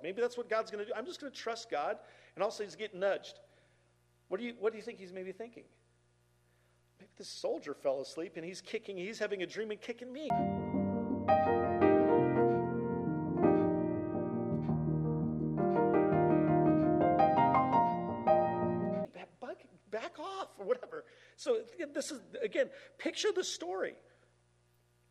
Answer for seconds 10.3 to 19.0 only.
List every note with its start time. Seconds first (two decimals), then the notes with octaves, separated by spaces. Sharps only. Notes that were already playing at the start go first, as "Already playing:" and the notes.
Already playing: D#2 G3 F5 A#5
10.39 G2
10.57 G1
10.74 G2
10.92 A#3
11.10 G2
11.28 F1 D#5 G5
11.46 F1 F4 A#4
11.64 F1 F4
11.81 F1 D#4 G4
12.00 F1
12.08 F4 A#4
12.18 C3
12.36 A#3 F4 A#4
12.53 F2
12.72 A#3
12.89 F2
13.07 D#3
13.26 F2
13.37 F4
13.42 A#1 D#4 G4
13.61 A#1
13.79 A#2
13.96 A#1
14.14 A#1
14.32 A#2
14.50 D#2
14.68 D#2
14.87 D#3
15.04 A#3
15.22 D#2
15.40 D#3
15.57 G3 F4
15.76 D#3 F4 A#4
15.94 G3 D#4 G4
16.11 D#2 F4
16.30 G3 D#4
16.48 D#2 F4
16.66 F1 D#4
16.83 F1 F4
17.01 F1 C5 F5
17.19 F1 D#5 G5
17.37 C3 F5 A#5
17.54 C3 G5 C6
17.73 A#1 F5 A#5
17.91 F3
18.08 A#1
18.26 F3 D#5 G5
18.45 A#2
18.62 A#1
18.81 G3